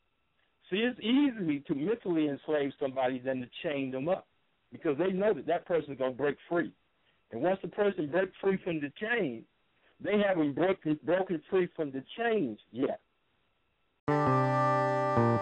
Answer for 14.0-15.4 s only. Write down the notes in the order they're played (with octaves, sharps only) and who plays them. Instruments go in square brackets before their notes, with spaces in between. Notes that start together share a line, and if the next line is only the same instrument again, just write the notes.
[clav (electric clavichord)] D3 [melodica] D4 G4 D5
[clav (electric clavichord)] C3
A#2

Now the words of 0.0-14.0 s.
See, it's easy to mentally enslave somebody than to chain them up because they know that that person is going to break free. And once the person breaks free from the chain, they haven't broken broken free from the chains yet.